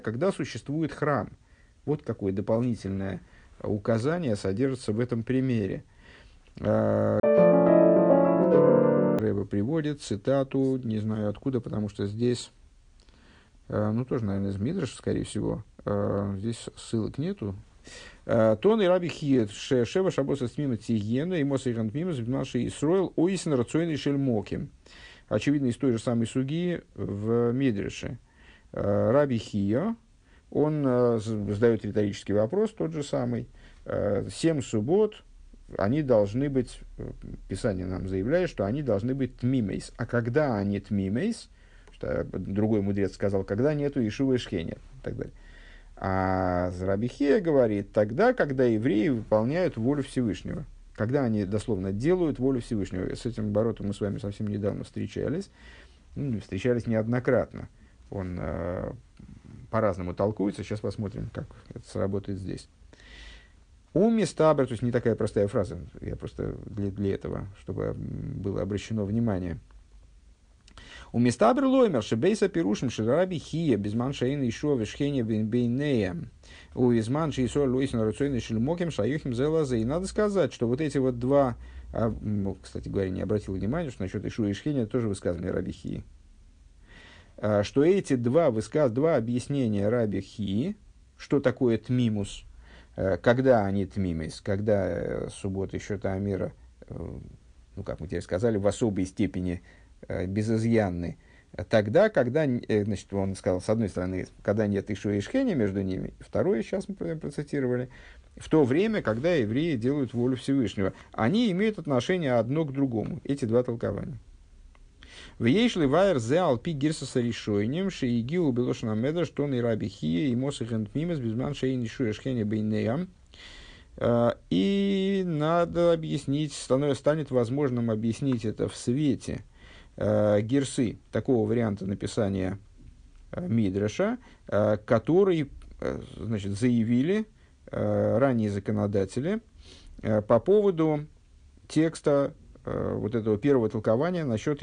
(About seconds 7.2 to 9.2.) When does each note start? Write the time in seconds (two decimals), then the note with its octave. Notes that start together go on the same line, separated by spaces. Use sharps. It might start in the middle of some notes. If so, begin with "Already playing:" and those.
7.23 A3 D5
7.37 F3 D5
7.51 C#4 D5
7.66 E4 D#5
7.80 A3 D5
7.96 F3
8.10 C#4 C#5
8.25 E4
8.39 F#3 C5
8.52 D3 B4
8.63 C5
8.68 A#3
8.83 D4
8.97 F#3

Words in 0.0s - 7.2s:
когда существует храм– вот какое дополнительное указание содержится в этом примере. А,